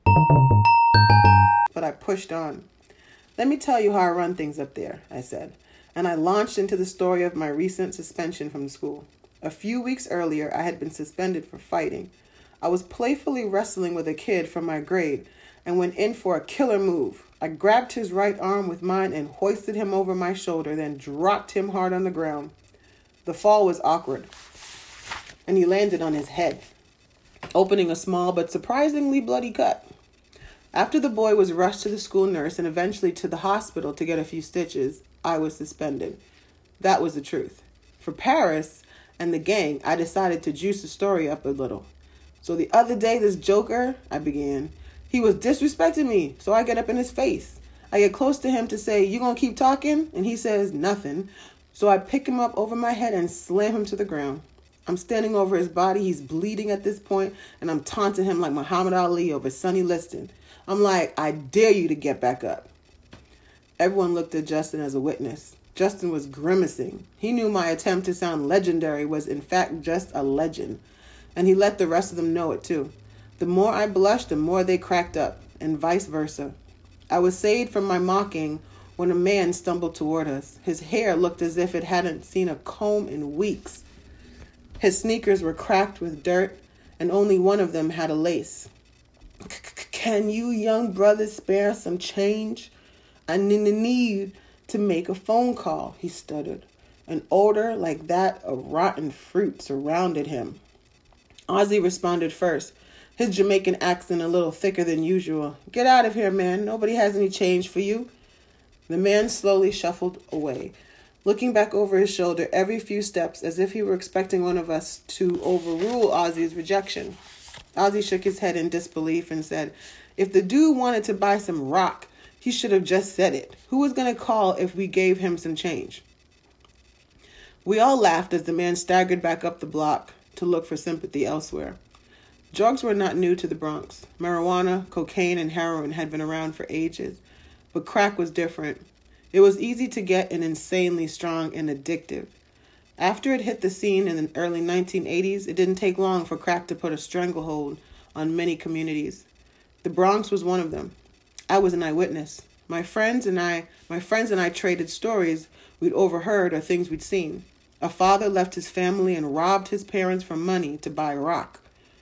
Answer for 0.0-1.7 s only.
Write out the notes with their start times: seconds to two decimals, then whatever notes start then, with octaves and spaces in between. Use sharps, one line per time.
0.06 G2 A#5
0.16 D#3
0.30 D3
0.36 C3
0.51 G#2
0.65 A#5
0.94 G#2 G6
1.10 G#2 G#5
1.24 G2 A#5